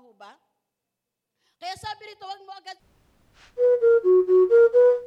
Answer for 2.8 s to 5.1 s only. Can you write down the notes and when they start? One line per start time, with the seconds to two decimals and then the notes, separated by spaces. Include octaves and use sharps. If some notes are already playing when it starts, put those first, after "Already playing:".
3.58 B4
3.81 A#4
4.04 F#4
4.27 F#4
4.50 A#4
4.73 B4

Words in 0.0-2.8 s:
ho ba? Kaya sabi rito, huwag mo agad